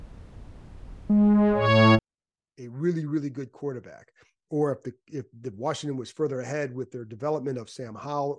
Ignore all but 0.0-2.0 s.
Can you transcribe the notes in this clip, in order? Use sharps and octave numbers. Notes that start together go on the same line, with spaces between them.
G#3
A2 C#5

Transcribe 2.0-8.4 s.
a really really good quarterback, or if the if the Washington was further ahead with their development of Sam Howell